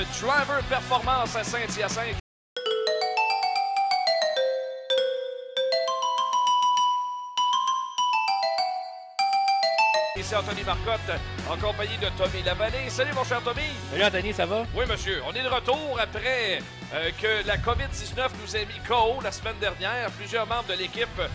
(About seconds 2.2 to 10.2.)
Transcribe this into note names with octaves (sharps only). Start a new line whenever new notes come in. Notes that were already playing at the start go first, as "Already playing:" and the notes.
B4
A4
B4
D#5
F#5
A5
G5
F#5
G5
G5
F#5
E5
D#5
C5
C5
B4
C5
E5
C6
B5
C6
B5
B5
B5
B5
B5
C6
C6
B5
A5
G5
E5
F#5
G5
G5
G5
E5
A5
D#5